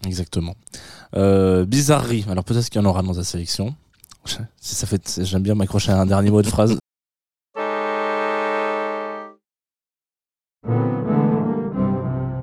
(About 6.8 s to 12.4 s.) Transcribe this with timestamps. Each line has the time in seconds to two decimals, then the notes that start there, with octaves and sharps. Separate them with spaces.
7.56 G#3 D#4 G4 A4 C#5
10.65 A#2 D3 E3 F#3 B3 C4
11.05 D3 E3 G#3 A3 B3
11.41 G3 A#3
11.74 B1 G2 C3 G3 C4
12.04 C3 F3